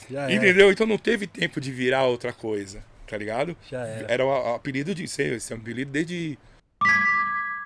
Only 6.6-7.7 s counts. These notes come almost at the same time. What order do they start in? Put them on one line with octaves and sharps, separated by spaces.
D6 B6 G#6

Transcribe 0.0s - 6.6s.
já era. Entendeu? Então não teve tempo de virar outra coisa, tá ligado? Já era. Era o, apelido de ser, esse é um apelido desde